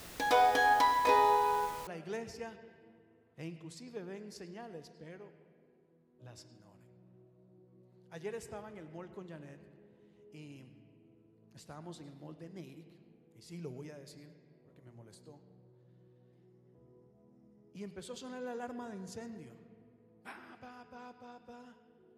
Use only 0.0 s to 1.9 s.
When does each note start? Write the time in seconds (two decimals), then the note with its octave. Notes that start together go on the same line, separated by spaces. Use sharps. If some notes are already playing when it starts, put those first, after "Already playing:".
0.20 G#5
0.31 G#4 B4 D#5 F#5
0.55 G#5
0.80 B5
1.05 G#4 B4 D#5 A#5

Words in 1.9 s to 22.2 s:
la iglesia e inclusive ven señales, pero las ignoran. Ayer estaba en el mall con Janet y estábamos en el mall de Neirik, y sí lo voy a decir porque me molestó. Y empezó a sonar la alarma de incendio. Pa, pa, pa, pa, pa.